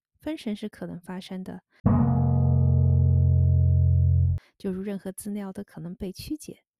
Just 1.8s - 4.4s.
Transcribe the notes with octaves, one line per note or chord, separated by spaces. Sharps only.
F1 G#3 A#3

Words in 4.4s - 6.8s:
就如任何资料都可能被曲解。